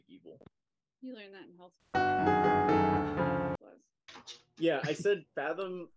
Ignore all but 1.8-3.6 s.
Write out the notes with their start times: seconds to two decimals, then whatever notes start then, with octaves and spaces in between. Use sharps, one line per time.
1.94 G1 F#4
2.18 F#2 D#3
2.26 G#4
2.43 G1 G#4
2.68 F#2 D#3 A4
2.93 D2
3.17 C#3 F3